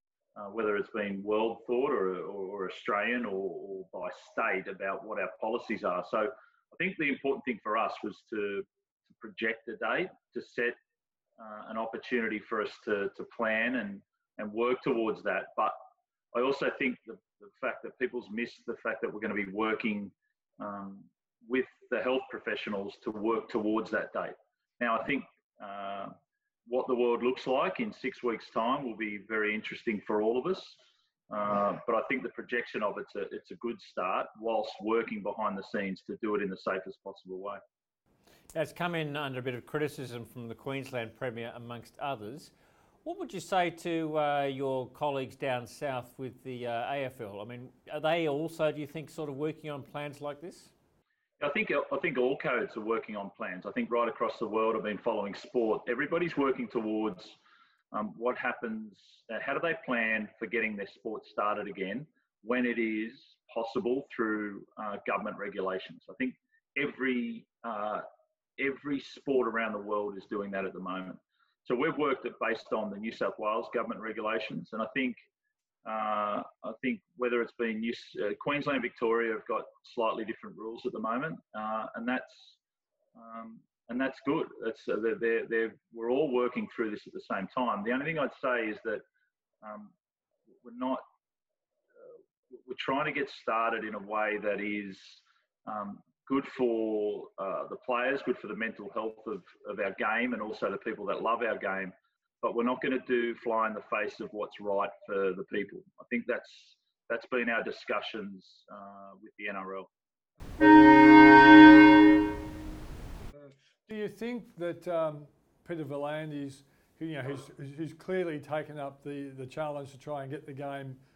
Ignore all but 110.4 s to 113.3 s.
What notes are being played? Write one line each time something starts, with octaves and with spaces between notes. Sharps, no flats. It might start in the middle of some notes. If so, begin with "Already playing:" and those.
C#3 D#4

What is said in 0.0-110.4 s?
uh, whether it's been world thought or, or, or Australian or, or by state about what our policies are. So I think the important thing for us was to, to project a date, to set uh, an opportunity for us to, to plan and, and work towards that. But I also think the, the fact that people's missed the fact that we're going to be working um, with the health professionals to work towards that date. Now, I think uh, what the world looks like in six weeks' time will be very interesting for all of us. Uh, but I think the projection of it's a it's a good start, whilst working behind the scenes to do it in the safest possible way. It's come in under a bit of criticism from the Queensland Premier, amongst others. What would you say to uh, your colleagues down south with the uh, AFL? I mean, are they also, do you think, sort of working on plans like this? I think I think all codes are working on plans. I think right across the world I've been following sport. Everybody's working towards um, what happens. Uh, how do they plan for getting their sport started again when it is possible through uh, government regulations? I think every uh, every sport around the world is doing that at the moment. So we've worked it based on the New South Wales government regulations, and I think uh, I think whether it's been New, uh, Queensland, Victoria have got slightly different rules at the moment, uh, and that's um, and that's good. That's uh, they're, they're, they're, we're all working through this at the same time. The only thing I'd say is that um, we're not uh, we're trying to get started in a way that is um, good for uh, the players, good for the mental health of, of our game, and also the people that love our game but we're not going to do fly in the face of what's right for the people. I think that's that's been our discussions uh, with the NRL.